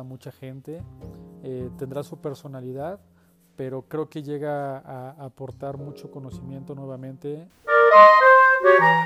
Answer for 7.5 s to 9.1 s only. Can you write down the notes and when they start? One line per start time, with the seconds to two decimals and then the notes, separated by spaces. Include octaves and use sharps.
7.68 A#4 D5
7.92 D#5 C6
8.22 C5
8.63 F#4 G4 C#5
8.80 E3 A#5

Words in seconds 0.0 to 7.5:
mucha gente. tendrá su personalidad pero creo que llega a aportar mucho conocimiento nuevamente